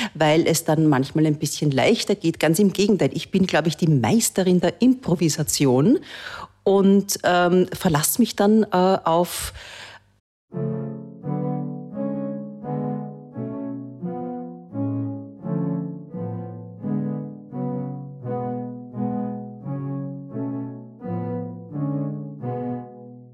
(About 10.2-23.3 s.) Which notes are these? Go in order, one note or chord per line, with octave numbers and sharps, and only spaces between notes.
C#3 F3 A3
D3 F#3 B3
D3 G#3 C#4
D3 G#3 B3
B2 A3 C#4
F3 B3
A2 G#3 C#4
D3 F3 A3 C#4
A2 F3 B3
D3 G#3 B3
C#3 F#3 B3
B2 G#3 B3
B2 G#3 B3
C#3 F#3 C#4
B2 A3 C#4
A2 F3 B3
D3 G#3 C#4
B2 G#3 B3